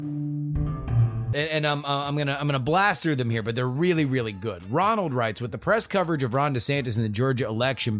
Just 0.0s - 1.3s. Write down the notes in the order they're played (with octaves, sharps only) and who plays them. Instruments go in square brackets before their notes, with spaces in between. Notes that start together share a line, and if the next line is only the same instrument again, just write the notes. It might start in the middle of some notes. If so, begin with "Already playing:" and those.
Already playing: [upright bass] D3
D3
C3
A#2
A2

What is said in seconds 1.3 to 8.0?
and, and um, uh, I'm gonna I'm gonna blast through them here, but they're really really good. Ronald writes, with the press coverage of Ron DeSantis and the Georgia election